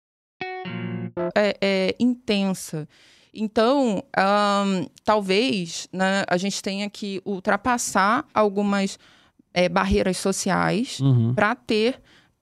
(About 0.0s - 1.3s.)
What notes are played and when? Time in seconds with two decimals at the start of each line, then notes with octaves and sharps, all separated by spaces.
0.41 F#4
0.65 A#2 F3 F#3
1.17 F3 E5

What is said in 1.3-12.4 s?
é, é, intensa. Então, ahn, talvez né, a gente tenha que ultrapassar algumas é, barreiras sociais Uhum. para ter,